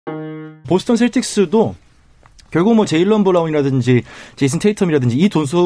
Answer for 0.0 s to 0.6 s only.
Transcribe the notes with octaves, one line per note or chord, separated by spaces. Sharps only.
D#3